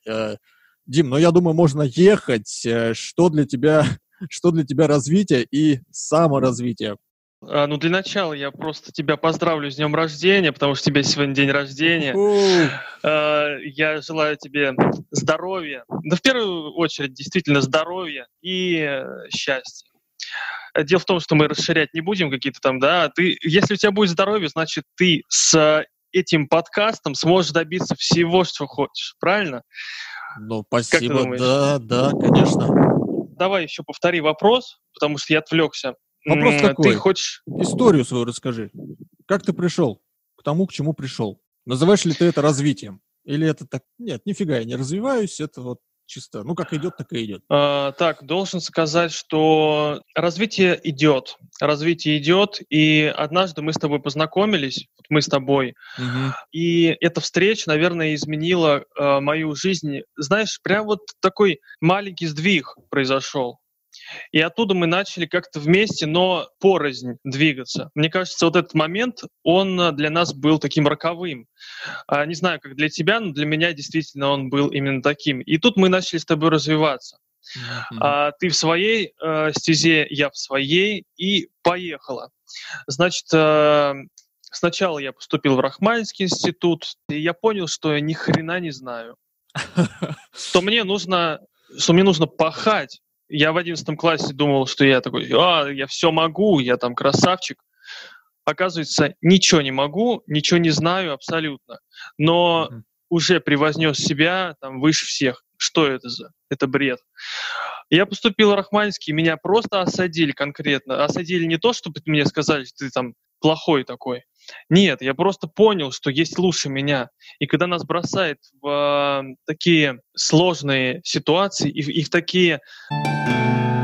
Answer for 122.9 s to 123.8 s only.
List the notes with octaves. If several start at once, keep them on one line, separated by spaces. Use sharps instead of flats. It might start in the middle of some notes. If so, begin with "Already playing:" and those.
Already playing: D3 A3 A5
G5
B2 A3